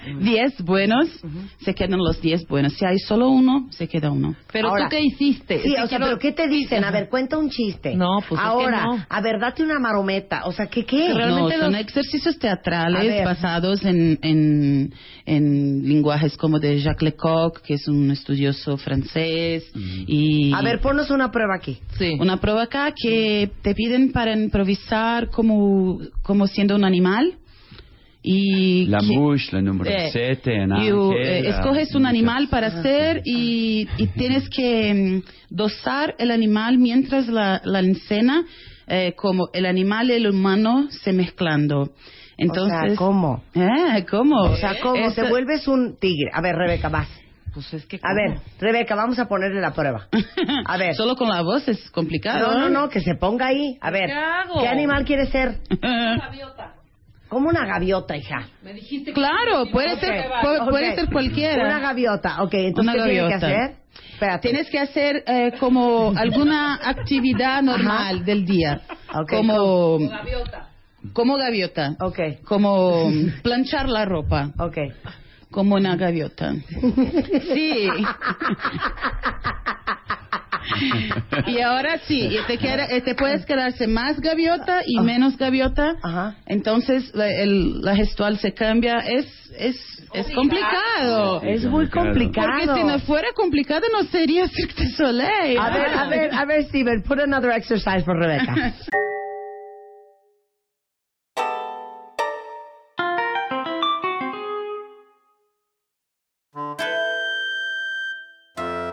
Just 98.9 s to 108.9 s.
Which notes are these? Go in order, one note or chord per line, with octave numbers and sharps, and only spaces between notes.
G#4 D5 G5 A#6 B6
G#3 B3 G4 A4
A4 D5 A#5
F4
A#4
G5
C4
E4
D6
F#4
C4
G#4
D3
E4 A4 B4 G6
F2 F4 E5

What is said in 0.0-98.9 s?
10 buenos, se quedan los 10 buenos. Si hay solo uno, se queda uno. Ahora, Sí, o sea, ¿pero qué te dicen? A ver, cuenta un chiste. No, pues es que Ahora, no. a ver, date una marometa. O sea, ¿qué qué? no, son ejercicios A teatrales basados en, en, en lenguajes como de Jacques Lecoq, que es un estudioso francés. y A ver, ponnos una prueba aquí. Una prueba acá que te piden para improvisar como, como siendo un animal. Y La Mush, la número Eh, 7, en y, uh, Ángel, eh, escoges un animal para hacer y, y tienes que mm, dosar el animal mientras la, la escena, eh, como el animal y el humano se mezclando. Entonces, o sea, ¿cómo? Eh, ¿Cómo? O sea, ¿cómo? Es- Te vuelves un tigre. A ver, Rebeca, vas. Pues es que. A ver, Rebeca, vamos a ponerle la prueba. A ver. Solo con la voz es complicado. No, no, ¿eh? no, que se ponga ahí. A ver, ¿Qué hago? ¿qué animal quieres ser? Como una gaviota, hija. Me dijiste Claro, puede ser, pu- puede ser cualquiera. Una gaviota. Ok, entonces, Una ¿qué tiene que gaviota. hacer? Espérate. Tienes que hacer eh, como alguna actividad normal del día. Ok, como, como como gaviota. Ok. Como planchar la ropa. Ok. Como una gaviota. Sí. y ahora sí, y te, queda- eh, te puedes quedarse más gaviota y menos gaviota. Entonces la, el- la gestual se cambia. Es es es complicado. Es muy complicado. Porque si no fuera complicado no sería Cirque du Soleil. A ver, a ver, a ver, Steven, put another exercise for Rebecca.